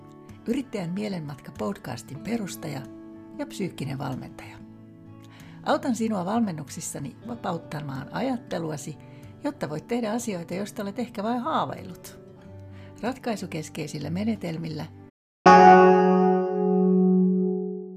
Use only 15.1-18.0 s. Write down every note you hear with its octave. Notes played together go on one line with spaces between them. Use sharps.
F#3 F#4 G#4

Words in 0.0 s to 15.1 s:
yrittäjän mielenmatka podcastin perustaja ja psyykkinen valmentaja. Autan sinua valmennuksissani vapauttamaan ajatteluasi, jotta voit tehdä asioita, joista olet ehkä vain haaveillut. Ratkaisukeskeisillä menetelmillä